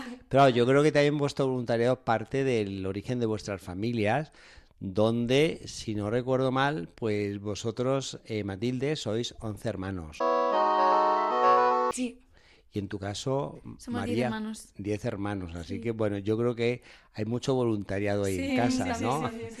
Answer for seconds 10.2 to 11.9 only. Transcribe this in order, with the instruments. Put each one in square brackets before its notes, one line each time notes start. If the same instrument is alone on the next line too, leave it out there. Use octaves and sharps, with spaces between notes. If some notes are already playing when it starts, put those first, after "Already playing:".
Already playing: [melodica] B3 E4 C#5
G#3 D#4 F#4 D#5
D#5
C#5
A4
E5
B3 F#4 D#5
C#5
B4
A4